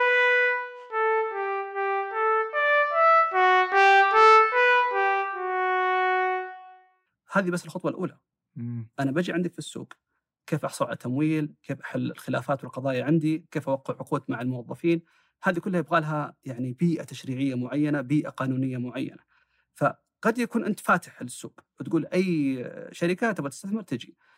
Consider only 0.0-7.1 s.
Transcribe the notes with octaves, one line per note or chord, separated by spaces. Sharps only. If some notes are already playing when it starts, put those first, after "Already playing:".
Already playing: B4
A4
G4
G4
A4
D5
E5
F#4
G4
A4
B4
G4
F#4